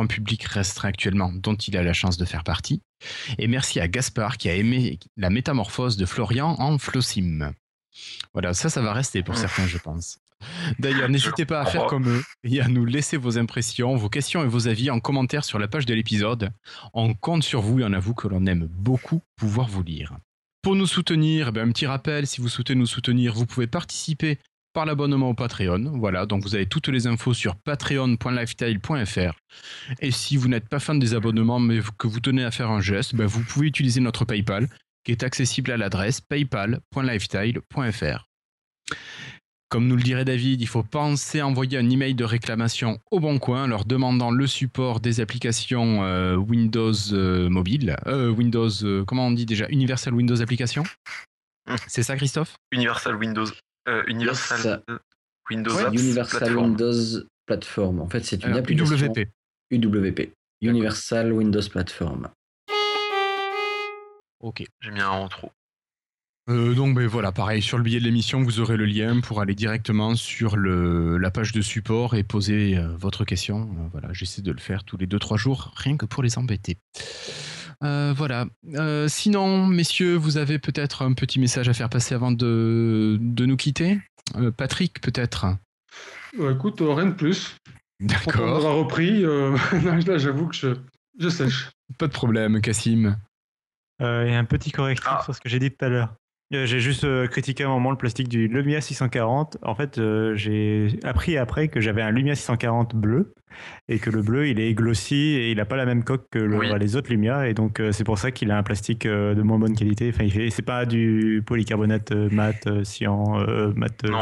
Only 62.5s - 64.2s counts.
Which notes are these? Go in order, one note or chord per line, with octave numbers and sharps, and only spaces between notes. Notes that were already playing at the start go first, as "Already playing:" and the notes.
G#4
G4
G#4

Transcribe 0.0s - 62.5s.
un public restreint actuellement, dont il a la chance de faire partie. Et merci à Gaspard, qui a aimé la métamorphose de Florian en Flossim. Voilà, ça, ça va rester pour certains, je pense. D'ailleurs, n'hésitez pas à faire comme eux et à nous laisser vos impressions, vos questions et vos avis en commentaire sur la page de l'épisode. On compte sur vous et on avoue que l'on aime beaucoup pouvoir vous lire. Pour nous soutenir, eh ben, un petit rappel, si vous souhaitez nous soutenir, vous pouvez participer par l'abonnement au Patreon. Voilà, donc vous avez toutes les infos sur patreon.lifestyle.fr. Et si vous n'êtes pas fan des abonnements mais que vous tenez à faire un geste, ben, vous pouvez utiliser notre PayPal qui est accessible à l'adresse paypal.lifestyle.fr. Comme nous le dirait David, il faut penser à envoyer un email de réclamation au Bon Coin, leur demandant le support des applications euh, Windows euh, mobile, euh, Windows, euh, comment on dit déjà, Universal Windows Application? C'est ça, Christophe? Universal Windows. euh, Universal Yes. Windows Ouais, Apps Universal Platform. Windows Platform. En fait, c'est une application UWP. UWP. Universal Windows Platform.